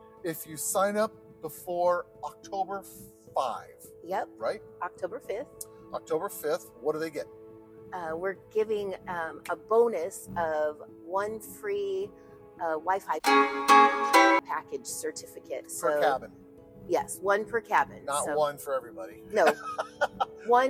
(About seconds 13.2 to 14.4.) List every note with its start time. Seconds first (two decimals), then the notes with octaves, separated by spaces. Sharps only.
13.24 A#3 C#4 G#4
13.68 A#3 C#4 G#4
14.14 E4 G4 C#5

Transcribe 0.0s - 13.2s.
if you sign up before October five, Yep, right? October 5th. October 5th. What do they get? Uh, we're giving um, a bonus of one free uh, Wi-Fi